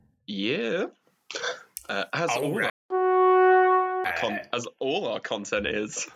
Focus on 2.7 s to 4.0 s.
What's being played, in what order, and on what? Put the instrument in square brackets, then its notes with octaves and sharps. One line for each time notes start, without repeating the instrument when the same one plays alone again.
[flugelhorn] F#4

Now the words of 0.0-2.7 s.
Yeah. Uh, as all, all right.